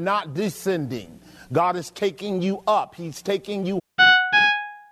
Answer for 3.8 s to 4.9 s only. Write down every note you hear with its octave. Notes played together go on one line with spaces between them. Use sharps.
F#5
G#5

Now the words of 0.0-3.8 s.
not descending. God is taking you up, He's taking you